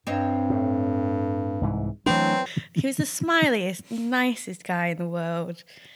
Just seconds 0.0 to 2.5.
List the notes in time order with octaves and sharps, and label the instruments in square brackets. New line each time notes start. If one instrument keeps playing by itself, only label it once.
[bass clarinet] G2 [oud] C4 C#5 D#5
[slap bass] A2
C2 G#2 E3
[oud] E2 B4 [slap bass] E3 A3 D4 [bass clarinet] F#3 [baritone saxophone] C4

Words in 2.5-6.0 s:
he was the smiliest, nicest guy in the world.